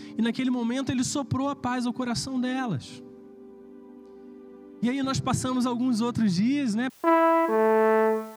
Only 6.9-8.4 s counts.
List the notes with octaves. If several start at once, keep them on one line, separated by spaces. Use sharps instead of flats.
E4
A3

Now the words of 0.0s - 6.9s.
E naquele momento ele soprou a paz ao coração delas. E aí nós passamos alguns outros dias, né?